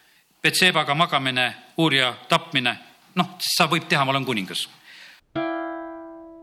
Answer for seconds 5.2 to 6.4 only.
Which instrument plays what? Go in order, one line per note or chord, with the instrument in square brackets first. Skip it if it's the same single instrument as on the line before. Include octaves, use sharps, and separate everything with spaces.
[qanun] E4 D5 F5 G5